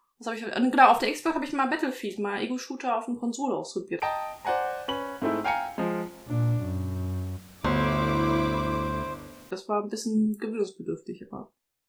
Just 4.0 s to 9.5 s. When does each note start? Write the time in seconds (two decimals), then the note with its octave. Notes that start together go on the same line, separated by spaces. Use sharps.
4.02 D#5 G5 A5 A#5 D#6 D7
4.45 C5 D5 F#5 G#5 A#5
4.88 C#4 B4 F#7
5.22 G#2 G#3 A3 C4 E4
5.44 F5 G5 G#5 A#5 C#7
5.78 F3 G#3
6.28 A#2 D4
6.62 F#2
7.64 G1 D2 E4 C5 D6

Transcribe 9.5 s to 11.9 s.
Das war ein bisschen gewöhnungsbedürftig, aber